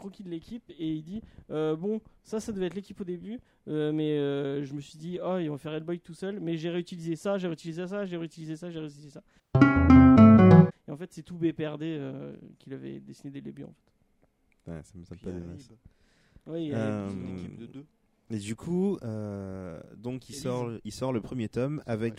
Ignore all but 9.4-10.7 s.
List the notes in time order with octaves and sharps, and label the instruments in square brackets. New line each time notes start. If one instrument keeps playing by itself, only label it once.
[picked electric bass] C3
C#4
E2
C4
C3
G#2 A3
G#2 F#3
E3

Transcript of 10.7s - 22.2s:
Et en fait, c'est tout BPRD euh, qu'il avait dessiné dès le début en fait. Ouais, ça m'étonne Puis pas. Oui, il y a- Euh, une équipe de deux. Et du coup, euh, donc il sort, il sort le premier tome avec Ouais.